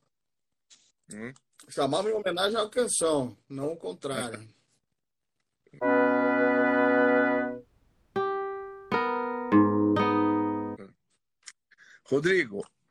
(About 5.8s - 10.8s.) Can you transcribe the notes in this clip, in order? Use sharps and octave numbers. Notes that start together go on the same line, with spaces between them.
B2 B3 C#4 B4
G4
B3 A#4
G#2
B3 D#4